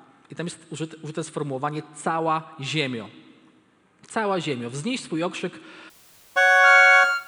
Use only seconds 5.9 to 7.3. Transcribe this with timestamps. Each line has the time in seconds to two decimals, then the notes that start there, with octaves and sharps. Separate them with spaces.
6.36 C#5 F#5 C#6
6.63 F6